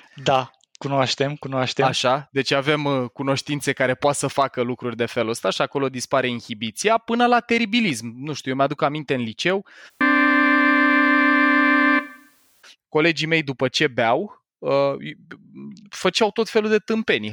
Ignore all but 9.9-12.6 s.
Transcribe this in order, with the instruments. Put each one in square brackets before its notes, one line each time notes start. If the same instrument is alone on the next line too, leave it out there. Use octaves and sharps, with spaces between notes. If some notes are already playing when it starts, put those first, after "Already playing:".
[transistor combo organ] C4 D4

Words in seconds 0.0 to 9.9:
Da, cunoaștem, cunoaștem. Așa, deci avem uh, cunoștințe care poate să facă lucruri de felul ăsta și acolo dispare inhibiția până la teribilism. Nu știu, eu mi-aduc aminte în liceu,